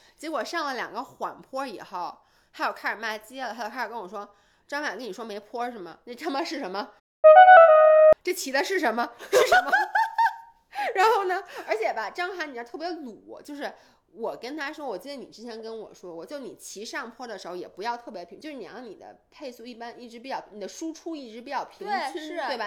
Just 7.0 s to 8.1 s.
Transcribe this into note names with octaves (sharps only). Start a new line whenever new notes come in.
D#5
F#5
F#5
E5
D#5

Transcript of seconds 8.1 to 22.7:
这骑的是什么？是什么？”然后呢，而且吧，张涵你知道特别鲁，就是我跟他说，我记得你之前跟我说过，就你骑上坡的时候也不要特别平，就是你让你的配速一般一直比较，你的输出一直比较平均，对是对吧？